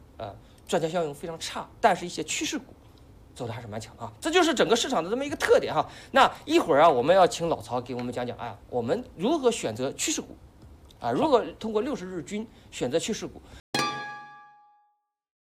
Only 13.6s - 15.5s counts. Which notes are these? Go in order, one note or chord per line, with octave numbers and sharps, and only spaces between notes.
G#5 D6